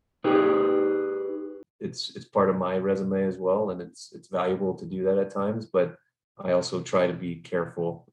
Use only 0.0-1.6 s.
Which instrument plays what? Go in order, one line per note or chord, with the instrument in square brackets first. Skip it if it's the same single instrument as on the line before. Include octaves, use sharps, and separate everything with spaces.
[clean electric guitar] D#4 G4 G#4 B4